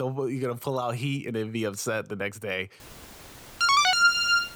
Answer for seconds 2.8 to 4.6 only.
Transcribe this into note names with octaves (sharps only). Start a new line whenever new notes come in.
F6
C#6
D6
F#5
F6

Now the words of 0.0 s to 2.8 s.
Don't you're gonna pull out heat and then be upset the next day.